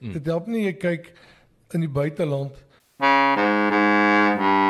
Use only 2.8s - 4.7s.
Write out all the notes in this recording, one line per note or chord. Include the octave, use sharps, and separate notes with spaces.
C#3
G#2
G#2
G2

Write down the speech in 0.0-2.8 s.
Mm. Dit help nie jy kyk in die buiteland